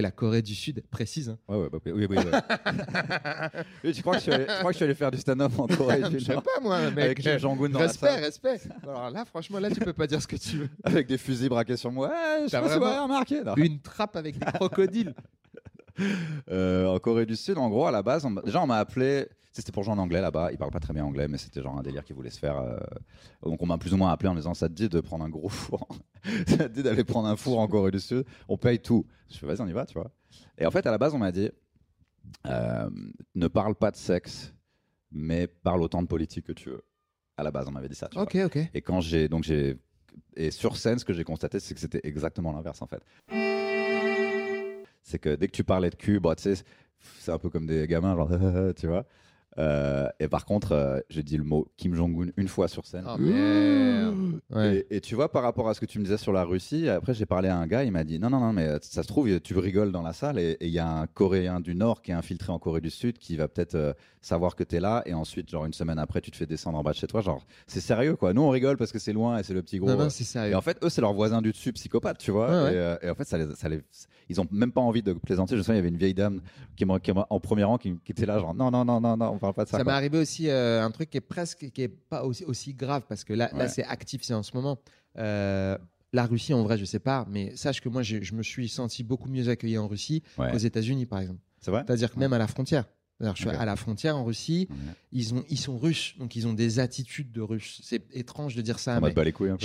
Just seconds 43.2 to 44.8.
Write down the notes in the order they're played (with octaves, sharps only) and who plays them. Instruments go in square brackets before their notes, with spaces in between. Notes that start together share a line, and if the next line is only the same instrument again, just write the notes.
[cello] A3 G4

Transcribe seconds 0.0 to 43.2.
la Corée du Sud, précise. hein. Ouais, ouais, bah, oui, oui, oui. oui, tu crois que je suis allé, tu crois que je suis allé faire du stand-up en Corée du je sais pas moi, mec. avec Jong-un dans respect, la respect. Alors là, franchement, là, tu peux pas dire ce que tu veux. avec des fusils braqués sur moi. Ouais, je sais pas si vous vraiment avez remarqué. non. Une trappe avec des crocodiles. Euh, en Corée du Sud, en gros, à la base, on déjà on m'a appelé. C'était pour jouer en anglais là-bas. Ils parlent pas très bien anglais, mais c'était genre un délire qu'ils voulaient se faire. euh, Donc on m'a plus ou moins appelé en disant ça te dit de prendre un gros four. ça te dit d'aller prendre un four en Corée du Sud. On paye tout. Je fais vas-y on y va, tu vois. Et en fait à la base on m'a dit euh, ne parle pas de sexe, mais parle autant de politique que tu veux. À la base on m'avait dit ça. Tu vois. ok, ok. Et quand j'ai donc j'ai et sur scène, ce que j'ai constaté, c'est que c'était exactement l'inverse en fait.